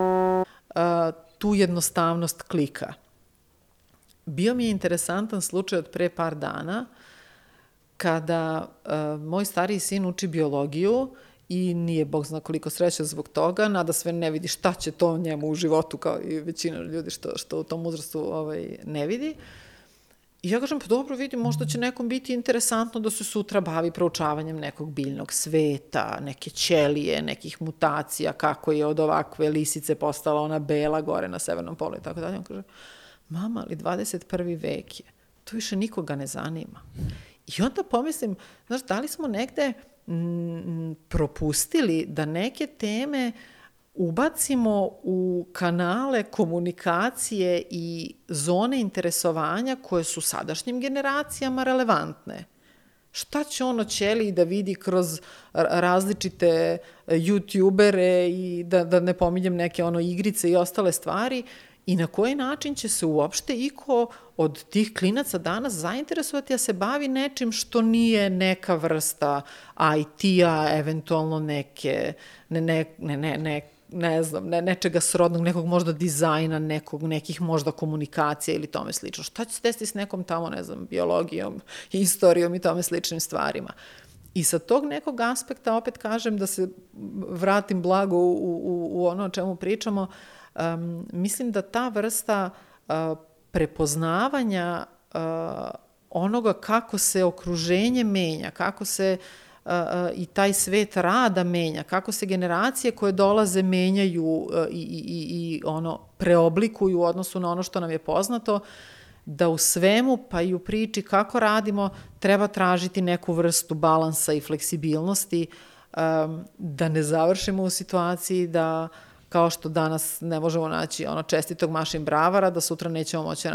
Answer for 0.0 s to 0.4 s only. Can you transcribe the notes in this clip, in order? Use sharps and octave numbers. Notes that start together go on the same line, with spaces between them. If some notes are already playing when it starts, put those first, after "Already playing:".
Already playing: F#3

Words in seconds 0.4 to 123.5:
uh, tu jednostavnost klika? Bio mi je interesantan slučaj od pre par dana kada uh, moj stariji sin uči biologiju i nije bog zna koliko sreća zbog toga, nada sve ne vidi šta će to njemu u životu kao i većina ljudi što, što u tom uzrastu ovaj, ne vidi. I ja kažem, pa dobro vidim, možda će nekom biti interesantno da se sutra bavi proučavanjem nekog biljnog sveta, neke ćelije, nekih mutacija, kako je od ovakve lisice postala ona bela gore na severnom polu i tako dalje. On kaže, mama, ali 21. vek je, to više nikoga ne zanima. I onda pomislim, znaš, da li smo negde propustili da neke teme ubacimo u kanale komunikacije i zone interesovanja koje su sadašnjim generacijama relevantne. Šta će ono ćeli da vidi kroz različite youtubere i da, da ne pominjem neke ono igrice i ostale stvari i na koji način će se uopšte iko od tih klinaca danas zainteresovati da se bavi nečim što nije neka vrsta IT-a, eventualno neke, ne, ne, ne, ne, ne ne znam, ne, nečega srodnog, nekog možda dizajna, nekog, nekih možda komunikacija ili tome slično. Šta će se desiti s nekom tamo, ne znam, biologijom, istorijom i tome sličnim stvarima? I sa tog nekog aspekta, opet kažem, da se vratim blago u, u, u ono o čemu pričamo, um, mislim da ta vrsta uh, prepoznavanja uh, onoga kako se okruženje menja, kako se uh, uh, i taj svet rada menja, kako se generacije koje dolaze menjaju uh, i, i, i ono preoblikuju u odnosu na ono što nam je poznato, uh, da u svemu, pa i u priči kako radimo, treba tražiti neku vrstu balansa i fleksibilnosti, da ne završimo u situaciji da kao što danas ne možemo naći ono čestitog mašin bravara, da sutra nećemo moći da